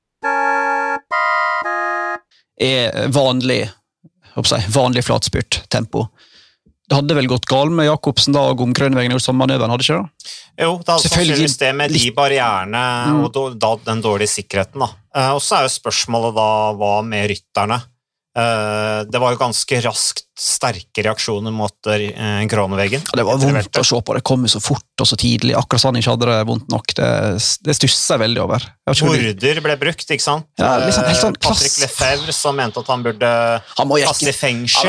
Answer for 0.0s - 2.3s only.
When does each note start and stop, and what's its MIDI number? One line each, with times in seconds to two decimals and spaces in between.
0.23 0.96 61
0.23 0.96 70
0.23 0.96 80
0.23 0.96 81
1.12 1.61 75
1.12 1.61 77
1.12 1.61 83
1.12 1.61 84
1.64 2.15 65
1.64 2.15 75
1.64 2.15 80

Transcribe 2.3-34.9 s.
er vanlig, jeg, vanlig flatspurt-tempo. Det hadde vel gått galt med Jacobsen da, og om Grønvegen gjorde samme manøveren, hadde ikke det? Jo, det hadde sannsynligvis det med de barrierene Mm. og da, da den dårlige sikkerheten. da. Eh, og så er jo spørsmålet da hva med rytterne? Eh, det var jo ganske raskt sterke reaksjoner mot uh, Kroneveggen. Det var vondt å se på. Det kom jo så fort og så tidlig. Akkurat sånn ikke hadde det vondt nok. Det, det stusser jeg veldig over. Morder ble brukt, ikke sant? Ja, liksom sånn Eh, Patrick Lefebvre som mente at han burde Han må kaste i fengsel.